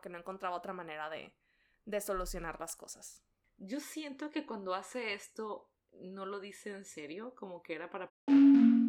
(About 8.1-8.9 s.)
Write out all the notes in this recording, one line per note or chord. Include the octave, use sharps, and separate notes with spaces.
C#4
A#3